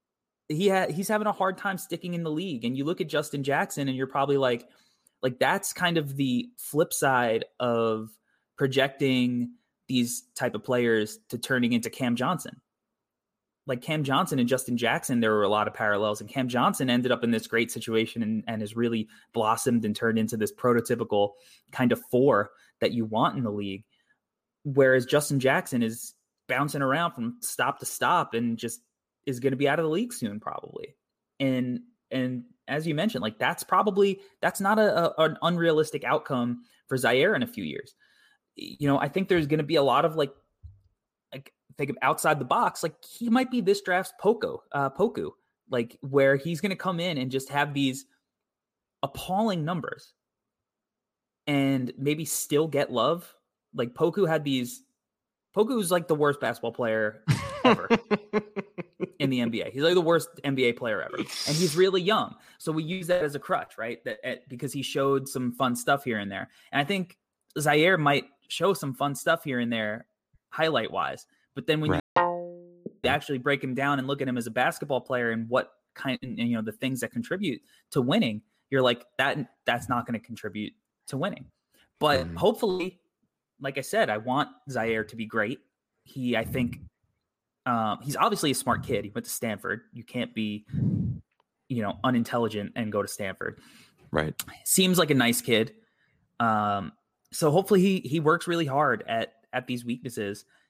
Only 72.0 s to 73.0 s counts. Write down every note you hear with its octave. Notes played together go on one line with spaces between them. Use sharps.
F3 A#5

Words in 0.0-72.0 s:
he had he's having a hard time sticking in the league and you look at Justin Jackson and you're probably like like that's kind of the flip side of projecting these type of players to turning into Cam Johnson. Like Cam Johnson and Justin Jackson, there were a lot of parallels, and Cam Johnson ended up in this great situation and, and has really blossomed and turned into this prototypical kind of four that you want in the league. Whereas Justin Jackson is bouncing around from stop to stop and just is going to be out of the league soon, probably. And and as you mentioned, like that's probably that's not a, a an unrealistic outcome for Ziaire in a few years. You know, I think there's going to be a lot of like like think of outside the box. Like he might be this draft's Poco, uh, Poku, like where he's going to come in and just have these appalling numbers, and maybe still get love. Like Poku had these. Poku's like the worst basketball player ever in the NBA. He's like the worst NBA player ever, and he's really young. So we use that as a crutch, right? That at, because he showed some fun stuff here and there, and I think Ziaire might show some fun stuff here and there, highlight wise. But then when Right.